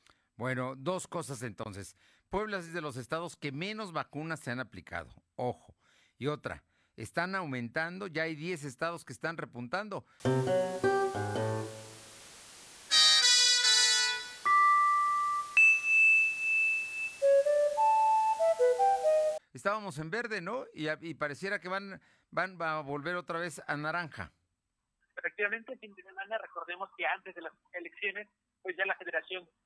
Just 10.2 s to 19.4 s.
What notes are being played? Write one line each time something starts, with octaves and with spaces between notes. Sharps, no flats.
C3
F#3
G4
G#2
A2
C4 D#4 C#5 D#5 G5
B4
A4 B4
D6 B6
E7
C#5
D5
A5
E5
B4
G5
D#5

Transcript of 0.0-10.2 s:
Bueno, dos cosas entonces. Puebla es de los estados que menos vacunas se han aplicado. Ojo. Y otra, están aumentando, ya hay 10 estados que están repuntando.